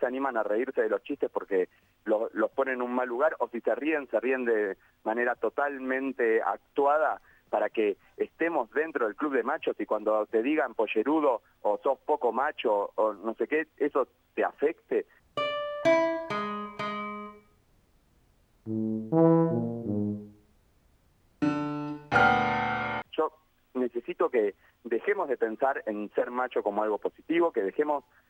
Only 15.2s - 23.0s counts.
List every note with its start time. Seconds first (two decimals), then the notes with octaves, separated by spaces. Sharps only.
15.37 D5
15.85 E4
16.30 G#3
16.79 G#3
18.66 A2
19.12 E3
19.51 A#2
19.85 G#2
21.42 D3
22.12 D2 A#2 B3 G5 F6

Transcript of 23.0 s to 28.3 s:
Yo necesito que dejemos de pensar en ser macho como algo positivo, que dejemos